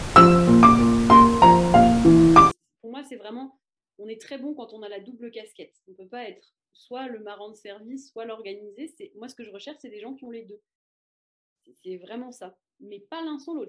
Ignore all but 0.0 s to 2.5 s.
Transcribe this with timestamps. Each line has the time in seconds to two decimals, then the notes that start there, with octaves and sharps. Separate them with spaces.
0.16 F3 E6
0.47 A#2
0.63 D6
0.79 A#2
1.10 A#3 C6
1.42 F3 A#5
1.74 A#2 F5
2.05 E3
2.36 D6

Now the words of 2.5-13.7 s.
pour moi, c'est vraiment, on est très bon quand on a la double casquette. On ne peut pas être soit le marrant de service, soit l'organisé. Moi, ce que je recherche, c'est des gens qui ont les deux. C'est vraiment ça mais pas l'un sans l'autre.